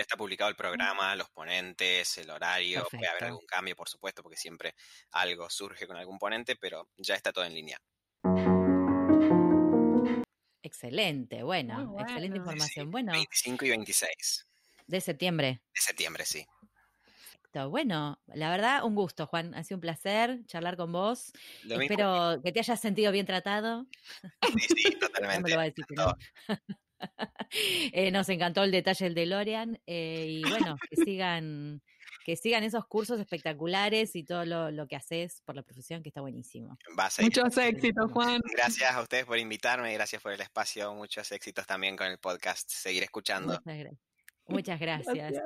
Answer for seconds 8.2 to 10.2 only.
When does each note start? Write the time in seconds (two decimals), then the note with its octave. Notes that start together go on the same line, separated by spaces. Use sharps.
8.24 F#2
8.46 F#2
8.67 C#4
8.88 C#4
9.09 D#4
9.30 F3
9.51 D#4
9.73 A#3
9.93 B3